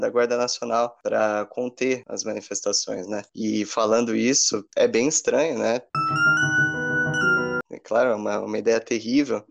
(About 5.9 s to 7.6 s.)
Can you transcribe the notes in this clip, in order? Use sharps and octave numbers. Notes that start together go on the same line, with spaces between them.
D#3 E6
D#3
F6
D#3
F#6
D#3
D#3
B3
D#3
D#3
F#6
F#3 F6
B3